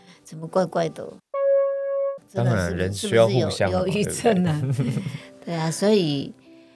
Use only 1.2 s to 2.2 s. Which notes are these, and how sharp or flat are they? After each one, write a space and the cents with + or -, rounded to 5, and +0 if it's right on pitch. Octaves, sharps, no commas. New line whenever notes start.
C#5 -5